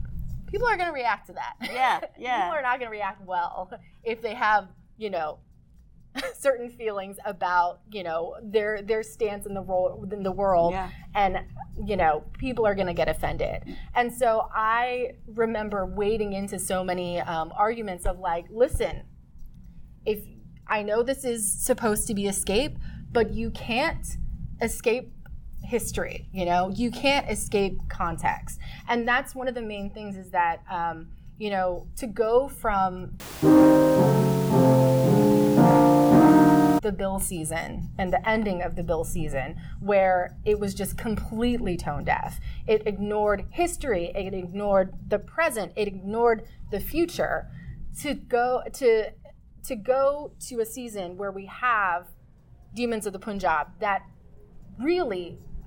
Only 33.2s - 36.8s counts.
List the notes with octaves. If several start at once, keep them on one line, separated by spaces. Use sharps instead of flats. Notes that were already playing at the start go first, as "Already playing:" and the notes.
D#3 G3 C4 D#4
C#3 F#3 A3
C3 F3 A3
D3 F3 G#3
D3 F3 A#3 D4
D3 F#3 A#3 D#4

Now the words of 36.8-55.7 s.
the bill season and the ending of the bill season where it was just completely tone deaf. It ignored history. It ignored the present. It ignored the future. To go to to go to a season where we have demons of the punjab that really